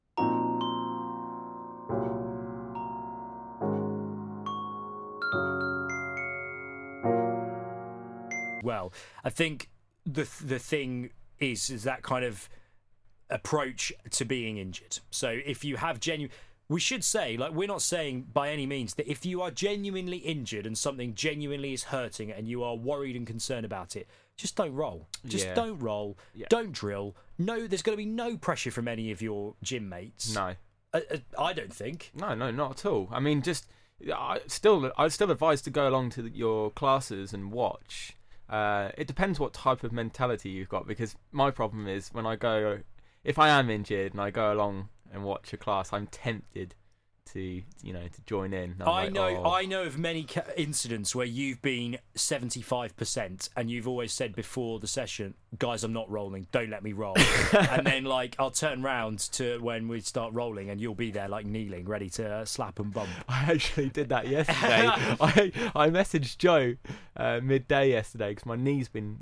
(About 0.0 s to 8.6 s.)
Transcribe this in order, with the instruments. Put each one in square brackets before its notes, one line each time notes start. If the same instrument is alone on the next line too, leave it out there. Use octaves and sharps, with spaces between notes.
[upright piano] A#2 F3 C4 D#4 F#4 [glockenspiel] A#5
[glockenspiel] C6
[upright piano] C2 A#2 F#3
[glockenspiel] A#5
[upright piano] G#2 D#3 G#3 C#4 F#4
[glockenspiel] C#6
F6
[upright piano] F#2 C#3 F#3 [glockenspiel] D#6
[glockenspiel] F6
C7
C#7
[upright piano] A#2 F#3 A#3 F4 A#4
[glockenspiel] C7